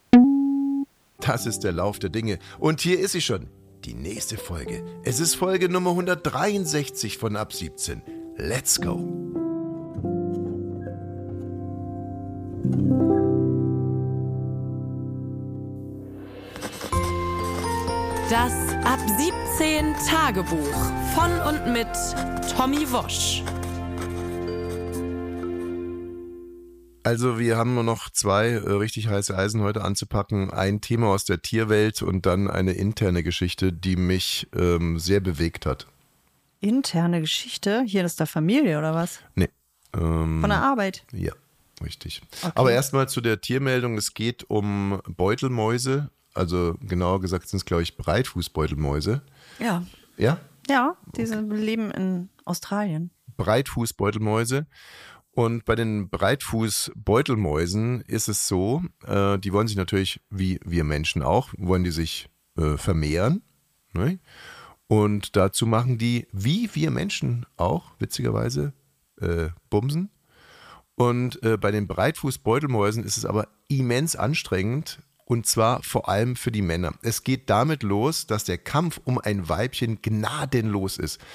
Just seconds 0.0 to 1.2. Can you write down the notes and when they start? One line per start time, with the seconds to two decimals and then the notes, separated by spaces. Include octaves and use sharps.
0.13 B3
0.24 C#4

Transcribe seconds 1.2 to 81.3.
Das ist der Lauf der Dinge. Und hier ist sie schon. Die nächste Folge. Es ist Folge Nummer 163 von Ab 17. Let's go. Das Ab 17 Tagebuch von und mit Tommy Wosch. Also wir haben nur noch zwei äh, richtig heiße Eisen heute anzupacken. Ein Thema aus der Tierwelt und dann eine interne Geschichte, die mich ähm, sehr bewegt hat. Interne Geschichte? Hier ist der Familie oder was? Nee. Ähm, Von der Arbeit? Ja, richtig. Okay. Aber erstmal zu der Tiermeldung. Es geht um Beutelmäuse. Also genauer gesagt sind es, glaube ich, Breitfußbeutelmäuse. Ja. Ja? Ja, diese leben in Australien. Breitfußbeutelmäuse. Und bei den Breitfußbeutelmäusen ist es so, äh, die wollen sich natürlich, wie wir Menschen auch, wollen die sich äh, vermehren. Ne? Und dazu machen die, wie wir Menschen auch, witzigerweise, äh, Bumsen. Und äh, bei den Breitfußbeutelmäusen ist es aber immens anstrengend, und zwar vor allem für die Männer. Es geht damit los, dass der Kampf um ein Weibchen gnadenlos ist.